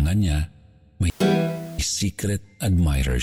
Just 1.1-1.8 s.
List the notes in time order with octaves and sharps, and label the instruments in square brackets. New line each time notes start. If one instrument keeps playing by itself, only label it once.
[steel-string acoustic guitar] E3 G3 B3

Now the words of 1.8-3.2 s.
secret admirer